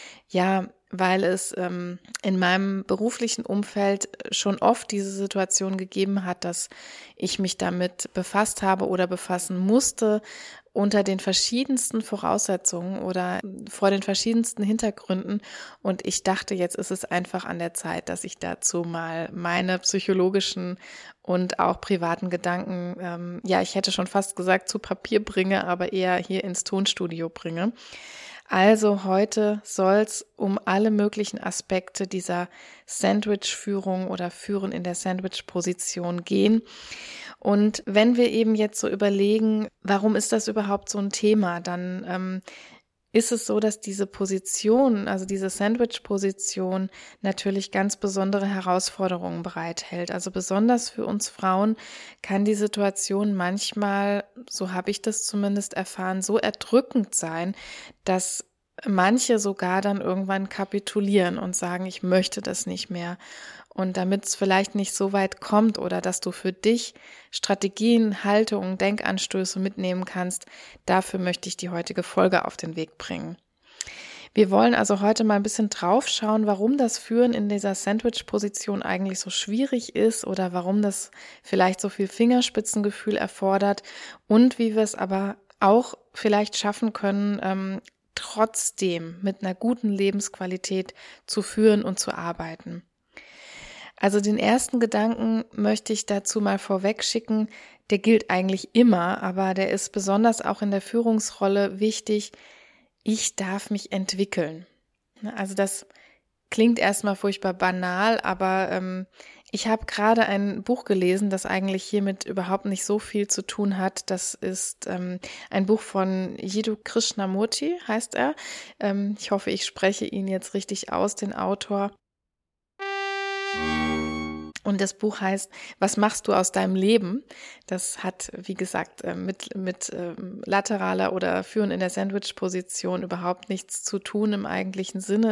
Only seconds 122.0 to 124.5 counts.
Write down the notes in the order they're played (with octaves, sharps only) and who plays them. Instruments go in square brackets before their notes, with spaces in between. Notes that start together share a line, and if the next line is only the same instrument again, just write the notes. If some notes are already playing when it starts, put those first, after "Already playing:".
[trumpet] G4
[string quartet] D#2 C#6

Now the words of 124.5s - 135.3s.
Und das Buch heißt Was machst du aus deinem Leben? Das hat, wie gesagt, äh, mit, mit äh, lateraler oder Führen in der Sandwich-Position überhaupt nichts zu tun im eigentlichen Sinne.